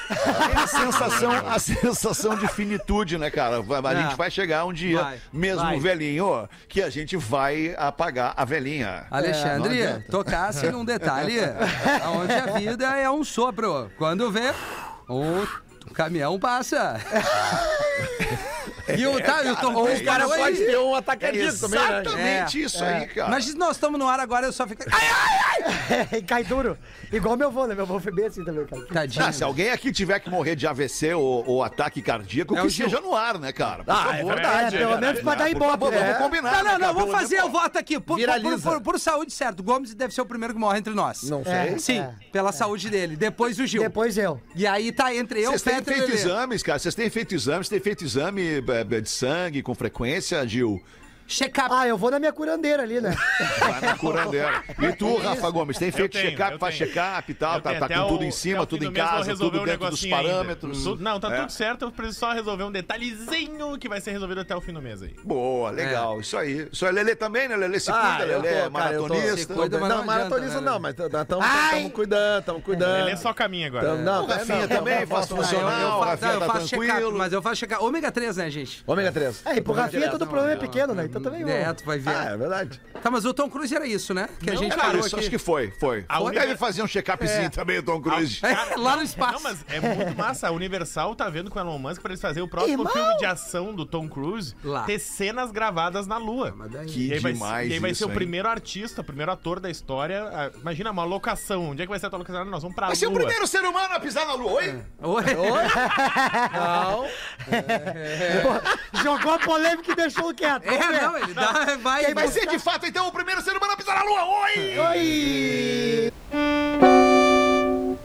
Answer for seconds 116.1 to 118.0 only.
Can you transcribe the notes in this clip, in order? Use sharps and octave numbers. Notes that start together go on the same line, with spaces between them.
D4
C4 F#4 D5 F#5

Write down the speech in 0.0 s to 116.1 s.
é a sensação, a sensação de finitude, né, cara? A É. gente vai chegar um dia, Vai, mesmo vai. velhinho, que a gente vai apagar a velhinha. Alexandre, adianta. tocasse num detalhe onde a vida é um sopro. Quando vê, um caminhão passa. E o, tá, e o Tom Cruise O cara pode aí. ter um ataque É cardíaco também, né? exatamente isso aí, cara. Mas se nós estamos no ar agora, eu só fico. Ai, ai, E cai duro. Igual meu avô, né? Meu avô foi bem assim também, cara. Tadinho. Ah, se alguém aqui tiver que morrer de AVC ou, ou ataque cardíaco, É que o Gil. seja no ar, né, cara? Por Ah, é favor. verdade, É, pelo menos pra dar ibope, né? vamos combinar. Não, não, né, não, Pelo fazer o voto aqui. Por, por, por- por saúde, certo. O Gomes deve ser o primeiro que morre entre nós. Não sei. É. Sim, pela saúde dele. Depois o Gil. Depois eu. E aí tá entre eu, Vocês têm feito exames, cara? Vocês têm feito exames? Têm feito exame eh, de sangue com frequência, Gil? Check-up. Ah, eu vou na minha curandeira ali, né? Vai na curandeira. E tu, Rafa Gomes, tem feito check-up, faz check-up e tal, tá, tá com o- tudo em cima, tudo em casa, tudo um dentro dos parâmetros. Tu- Não, tá É. tudo certo, eu preciso só resolver um detalhezinho que vai ser resolvido até o fim do mês aí. Boa, legal, isso aí. Isso aí, Lelê também, né? Lelê se Ah, cuida, eu Lelê é tô, tô- maratonista. Se cuida, não, não maratonista né? não, mas estamos cuidando, estamos cuidando. Ele é só caminho agora. Não, O Rafinha não, também não, faz funcional, o Rafinha tá tranquilo. mas eu faço check-up. Ômega 3, né, gente? Ômega 3. É, e pro Rafinha todo problema é pequeno, né? Então também. É, ó. tu vai ver. Ah, é verdade. Tá, mas o Tom Cruise era isso, né? Que a gente Cara, parou isso aqui. acho que foi, foi. A Deve única- fazer um check-upzinho também, o Tom Cruise. É, lá no espaço. Não, mas é muito massa. A Universal tá vendo com o Elon Musk pra eles fazerem o próximo Irmão! filme de ação do Tom Cruise Lá. ter cenas gravadas na Lua. Mas daí- Que E aí vai, demais e aí vai isso, ser o hein? primeiro artista, o primeiro ator da história. Ah, Imagina, uma locação. Onde é que vai ser a tua locação? Nós vamos pra Vai ser o Lua. primeiro ser humano a pisar na lua, oi? Oi? Não. Jogou a polêmica e deixou quieto. É. não, ele dá, vai... Vai ser de fato, então, o primeiro ser humano a pisar na lua, oi! Oi!